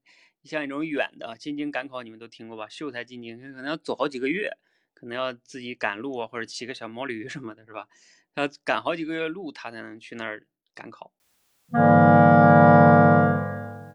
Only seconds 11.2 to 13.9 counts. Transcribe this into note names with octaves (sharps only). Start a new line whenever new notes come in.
G#2 D3 E3 G3 A#3